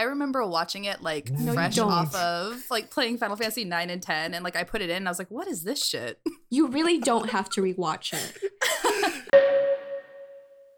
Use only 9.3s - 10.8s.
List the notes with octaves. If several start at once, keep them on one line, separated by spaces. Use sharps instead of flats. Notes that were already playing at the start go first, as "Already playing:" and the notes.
C#5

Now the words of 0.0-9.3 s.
remember watching it like No, fresh off of like playing Final Fantasy 9 and 10 and like I put it in and I was like what is this shit? You really don't have to rewatch it.